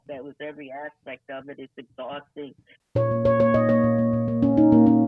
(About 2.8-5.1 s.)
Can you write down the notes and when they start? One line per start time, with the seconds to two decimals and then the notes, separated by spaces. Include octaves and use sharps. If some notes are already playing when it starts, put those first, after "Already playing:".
2.95 A#2 C#5
3.11 A#3
3.25 A#2 C#5
3.40 A#3 C#5
3.54 A#2 D#5
3.69 A#3 C#5
3.84 A#2
3.98 A#3
4.13 A#2
4.28 A#3
4.42 A#2 C#4
4.57 A#3 D#4
4.72 A#2 A#3
4.87 A#3 C#4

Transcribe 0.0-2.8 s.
That was every aspect of it. It's exhausting.